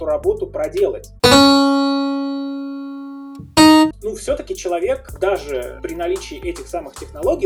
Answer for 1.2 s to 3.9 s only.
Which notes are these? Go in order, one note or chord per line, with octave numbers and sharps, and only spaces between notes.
B3
C#4
D#4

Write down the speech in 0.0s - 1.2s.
работу проделать.